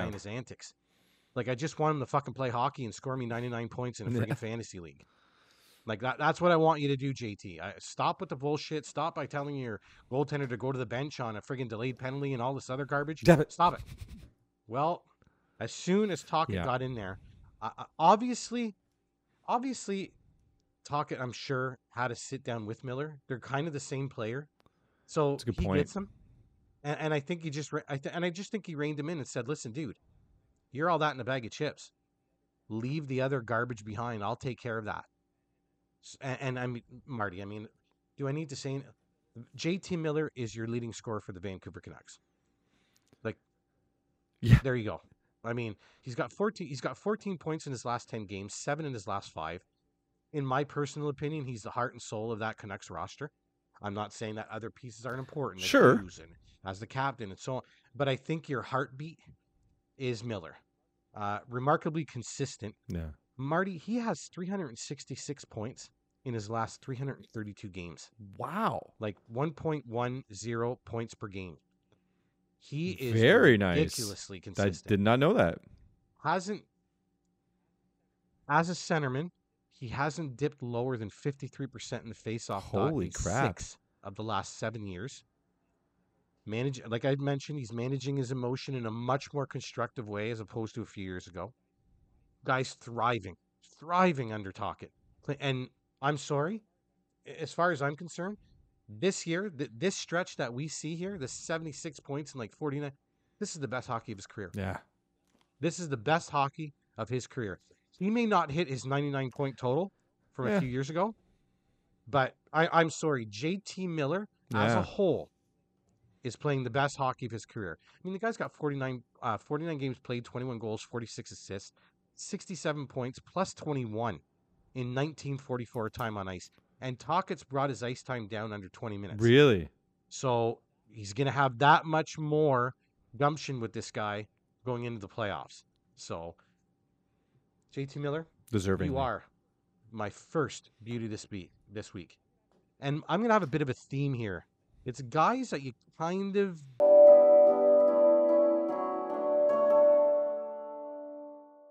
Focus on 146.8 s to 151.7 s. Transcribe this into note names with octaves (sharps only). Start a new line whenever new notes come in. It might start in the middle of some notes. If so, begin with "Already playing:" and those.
Already playing: G3 B3 D4 E4
G3 B3 E4 E5
G3 B3 D4
E5
A3 E4 D5
A3 C#4 E4
F#3 C#4 E4
A3 D4
A3 D4 C#5
A4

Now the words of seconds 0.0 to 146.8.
and his antics. Like, I just want him to fucking play hockey and score me 99 points in a freaking fantasy league." Like that, that's what I want you to do, JT. I, stop with the bullshit. Stop by telling your goaltender to go to the bench on a friggin' delayed penalty and all this other garbage. It. Stop it. Well, as soon as Tocchet yeah. got in there, uh, obviously, obviously, Tocchet, I'm sure, had to sit down with Miller. They're kind of the same player, so he point. gets him. And, and, I think he just, I th- and I just think he reined him in and said, "Listen, dude, you're all that in a bag of chips. Leave the other garbage behind. I'll take care of that." And, and I mean, Marty, I mean, do I need to say? JT Miller is your leading scorer for the Vancouver Canucks. Like, yeah, there you go. I mean, he's got 14 he's got 14 points in his last 10 games, 7 in his last 5. In my personal opinion, he's the heart and soul of that Canucks roster. I'm not saying that other pieces aren't important. Sure. And as the captain and so on, but I think your heartbeat is Miller. Uh, remarkably consistent. Yeah. Marty, he has 366 points in his last 332 games. Wow. Like 1.10 points per game. He is very ridiculously nice. consistent. I did not know that. Hasn't as a centerman, he hasn't dipped lower than 53% in the faceoff Holy dot crap. six of the last seven years. Manage, like I mentioned, he's managing his emotion in a much more constructive way as opposed to a few years ago. Guy's thriving, thriving under Tocchet. And I'm sorry, as far as I'm concerned, this year, th- this stretch that we see here, the 76 points and like 49, this is the best hockey of his career. Yeah. This is the best hockey of his career. He may not hit his 99 point total from Yeah. a few years ago, but I, I'm sorry, JT Miller as a whole is playing the best hockey of his career. I mean, the guy's got 49, uh, 49 games played, 21 goals, 46 assists, 67 points, plus 21 in 1944 time on ice. And Tocchet's brought his ice time down under 20 minutes. Really? So he's going to have that much more gumption with this guy going into the playoffs. So, JT Miller, Deserving. you are my first beauty this week. This week, and I'm gonna have a bit of a theme here. It's guys that you kind of